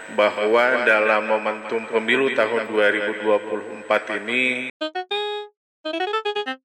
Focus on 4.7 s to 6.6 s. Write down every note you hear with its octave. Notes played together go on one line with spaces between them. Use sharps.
D#4
F#4
G#4
D#4
E4
F#4
G#4
A4
G#4
G#4
C4